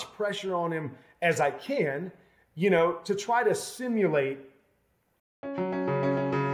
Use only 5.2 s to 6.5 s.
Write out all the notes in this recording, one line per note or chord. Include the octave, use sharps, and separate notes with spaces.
C#4
F#3
C#4
C#3
C#4
C#4
C#3